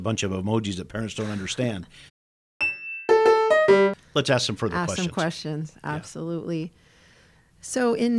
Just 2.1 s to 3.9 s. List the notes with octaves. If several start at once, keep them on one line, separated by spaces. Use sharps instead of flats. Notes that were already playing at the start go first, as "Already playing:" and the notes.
E7
A4
A4
D#5
G3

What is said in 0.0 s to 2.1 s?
bunch of emojis that parents don't understand